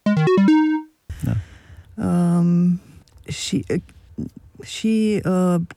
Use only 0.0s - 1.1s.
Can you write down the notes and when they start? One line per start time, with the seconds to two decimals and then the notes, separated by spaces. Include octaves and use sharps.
0.06 G#3
0.17 D#3
0.27 F#4
0.37 G3
0.48 D#4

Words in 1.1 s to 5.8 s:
Da. Da. Um, și și uh,